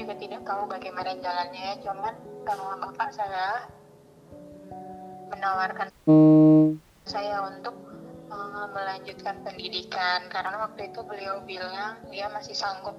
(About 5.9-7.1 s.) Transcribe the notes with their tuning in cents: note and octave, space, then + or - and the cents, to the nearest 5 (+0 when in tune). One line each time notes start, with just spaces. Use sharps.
D#3 -5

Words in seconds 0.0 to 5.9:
juga tidak tahu bagaimana jalannya cuman uh, bapak saya menawarkan